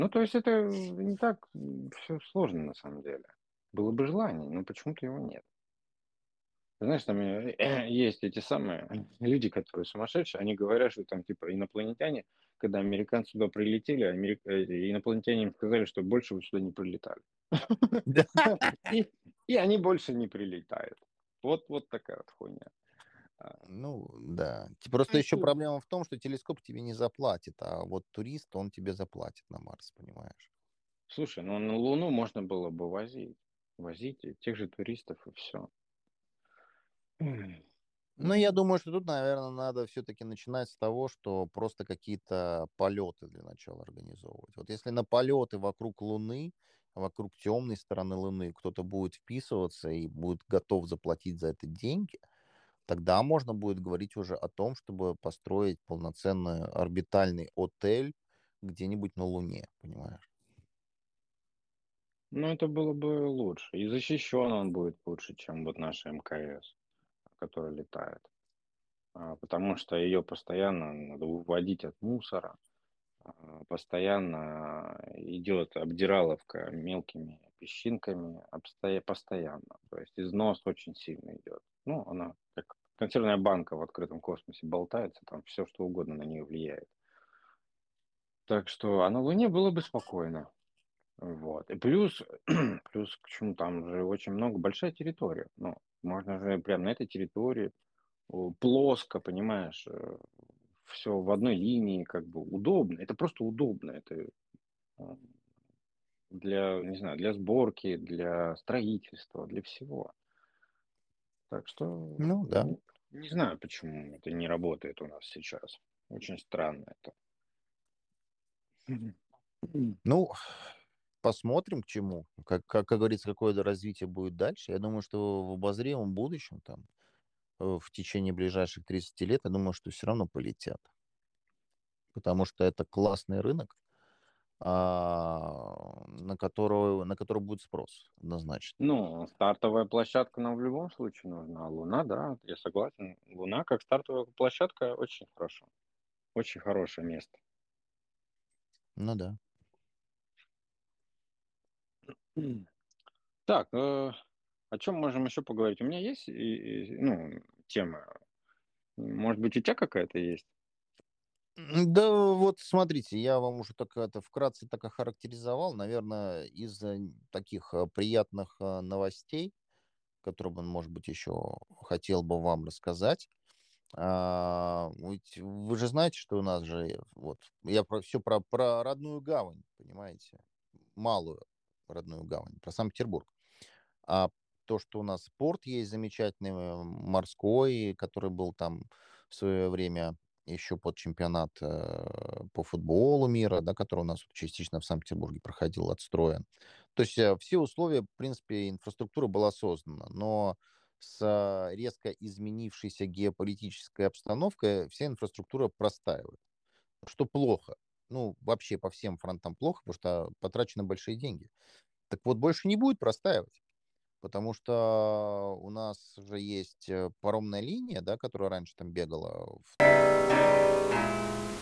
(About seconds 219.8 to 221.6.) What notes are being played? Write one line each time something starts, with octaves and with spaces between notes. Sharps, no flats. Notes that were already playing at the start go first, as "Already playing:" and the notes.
Already playing: C#3 G3 B3 D#4 E5
C#3 G3 B3 D#4
A#2 G#3 E4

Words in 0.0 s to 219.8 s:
Ну, то есть это не так все сложно на самом деле. Было бы желание, но почему-то его нет. Знаешь, там э, есть эти самые люди, которые сумасшедшие, они говорят, что там типа инопланетяне, когда американцы сюда прилетели, америк- э, инопланетяне им сказали, что больше вы сюда не прилетали. И, и они больше не прилетают. Вот, вот такая вот хуйня. А, Ну, да. Т- Просто еще проблема в том, что телескоп тебе не заплатит, а вот турист, он тебе заплатит на Марс, понимаешь? Слушай, ну на Луну можно было бы возить. Возить тех же туристов и все. Ну, я думаю, что тут, наверное, надо все-таки начинать с того, что просто какие-то полеты для начала организовывать. Вот если на полеты вокруг Луны, вокруг темной стороны Луны кто-то будет вписываться и будет готов заплатить за это деньги, тогда можно будет говорить уже о том, чтобы построить полноценный орбитальный отель где-нибудь на Луне, понимаешь? Ну, это было бы лучше. И защищен он будет лучше, чем вот наша МКС, которая летает. А, Потому что ее постоянно надо выводить от мусора. А, Постоянно идет обдираловка мелкими песчинками, постоянно. То есть износ очень сильно идет. Ну, она как консервная банка в открытом космосе болтается, там все что угодно на нее влияет. Так что, а на Луне было бы спокойно. Вот. И плюс, плюс к чему там же очень много, большая территория. Ну, можно же прямо на этой территории плоско, понимаешь, все в одной линии, как бы удобно. Это просто удобно. Это э, для, не знаю, для сборки, для строительства, для всего. Так что Ну, да. не, не знаю, почему это не работает у нас сейчас. Очень странно это. Ну, посмотрим, к чему. Как, как, как говорится, какое развитие будет дальше. Я думаю, что в обозримом будущем, там, э, в течение ближайших 30 лет, я думаю, что все равно полетят. Потому что это классный рынок, на, которого, на который будет спрос, однозначно. Ну, стартовая площадка нам в любом случае нужна. А Луна, да, я согласен. Луна как стартовая площадка очень хорошо. Очень хорошее место. Ну да. Так, э, о чем можем еще поговорить? У меня есть, и, и, ну, тема. Может быть, у тебя какая-то есть? Да, вот смотрите, я вам уже так это вкратце так охарактеризовал. Наверное, из таких э, приятных э, новостей, которые бы, может быть, еще хотел бы вам рассказать. А, вы же знаете, что у нас же вот я про все про, про родную гавань, понимаете, малую родную гавань, про Санкт-Петербург. А то, что у нас порт есть замечательный, морской, который был там в свое время еще под чемпионат э, по футболу мира, да, который у нас частично в Санкт-Петербурге проходил, отстроен. То есть э, все условия, в принципе, инфраструктура была создана, но с резко изменившейся геополитической обстановкой вся инфраструктура простаивает, что плохо. Ну, вообще по всем фронтам плохо, потому что потрачены большие деньги. Так вот, больше не будет простаивать потому что у нас же есть э, паромная линия, да, которая раньше там бегала в